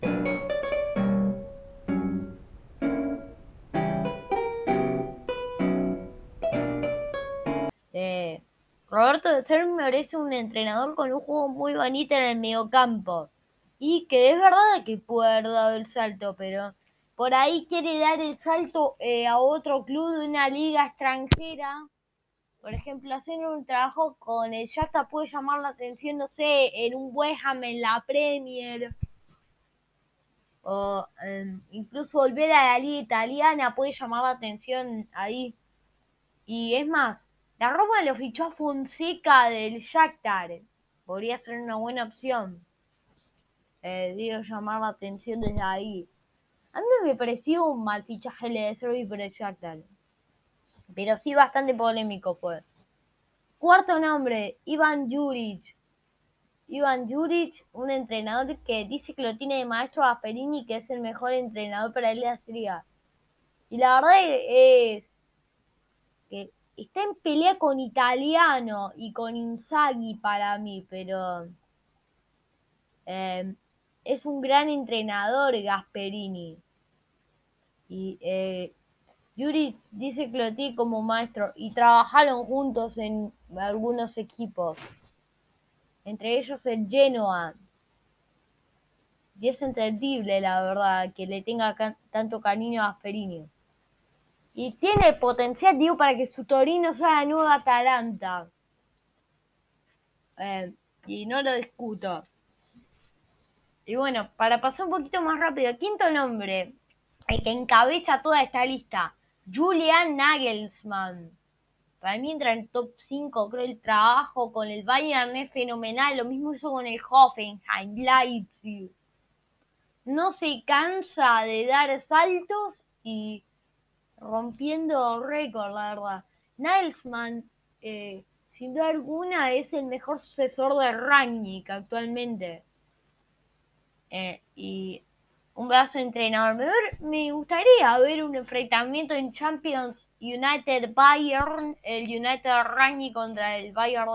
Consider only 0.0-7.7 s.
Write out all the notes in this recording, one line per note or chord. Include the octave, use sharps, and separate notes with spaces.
B2 F#3 A#3 D4 B4
C#5
D5
C#5
D5
B2 G3 A#3 C#5
G2 F#3 C#4
D2 D3 A#3 C#4 E4
C#3 E3 G3 C#4 E4 G4
B4
G4
A#4
C#3 F#3 B3 E4 G4
B4
B1 B2 F#3 C#4 E4
E5
B2 A#3 D4 D5
D5
C#5
D3 A#3 C#4 E4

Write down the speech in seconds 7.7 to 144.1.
Eh, Roberto de Ser merece un entrenador con un juego muy bonito en el mediocampo. Y que es verdad que puede haber dado el salto, pero por ahí quiere dar el salto eh, a otro club de una liga extranjera. Por ejemplo, hacer un trabajo con el Shakhtar puede llamar la atención, no sé, en un West Ham en la Premier o em, incluso volver a la liga italiana puede llamar la atención ahí. Y es más, la Roma lo fichó a Fonseca del Shakhtar. Podría ser una buena opción. Eh, digo, llamar la atención desde ahí. A mí me pareció un mal fichaje de Servi por el Shakhtar. Pero sí bastante polémico fue. Cuarto nombre, Ivan Juric. Ivan Juric, un entrenador que dice que lo tiene de maestro a Perini, que es el mejor entrenador para él de la Serie Y la verdad es que está en pelea con Italiano y con Inzaghi para mí, pero eh, es un gran entrenador Gasperini. Y eh, Juric dice que lo tiene como maestro y trabajaron juntos en algunos equipos entre ellos el Genoa. Y es entendible, la verdad, que le tenga tanto cariño a Ferini. Y tiene potencial, digo, para que su Torino sea la nueva Atalanta. Eh, y no lo discuto. Y bueno, para pasar un poquito más rápido, quinto nombre, el que encabeza toda esta lista, Julian Nagelsmann. Para mí entra en top 5, creo el trabajo con el Bayern es fenomenal, lo mismo hizo con el Hoffenheim, Leipzig. No se cansa de dar saltos y rompiendo récord, la verdad. Nilesman, eh, sin duda alguna, es el mejor sucesor de Rangnick actualmente. Eh, y un brazo entrenador. Me, gustaría ver un enfrentamiento en Champions United Bayern, el United Rangnick contra el Bayern